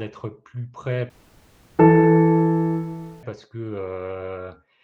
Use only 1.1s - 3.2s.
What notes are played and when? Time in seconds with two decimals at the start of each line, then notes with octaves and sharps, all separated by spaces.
1.79 E3 A4